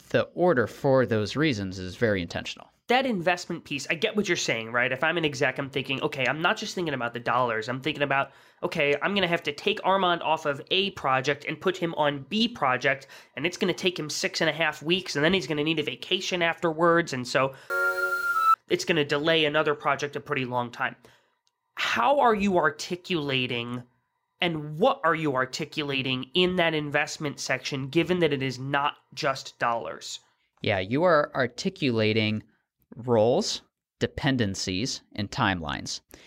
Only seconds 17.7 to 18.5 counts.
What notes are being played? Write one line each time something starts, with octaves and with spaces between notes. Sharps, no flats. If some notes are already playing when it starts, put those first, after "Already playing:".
Already playing: F#4 A#4 C#5 F6
E6